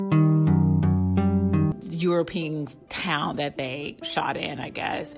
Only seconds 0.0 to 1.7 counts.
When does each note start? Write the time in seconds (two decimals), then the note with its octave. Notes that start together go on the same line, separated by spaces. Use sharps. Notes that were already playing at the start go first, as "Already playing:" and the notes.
Already playing: G3
0.12 D#3
0.47 F#2
0.83 F#2
1.17 G3
1.53 D#3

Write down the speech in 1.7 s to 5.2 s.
european town that they shot in i guess.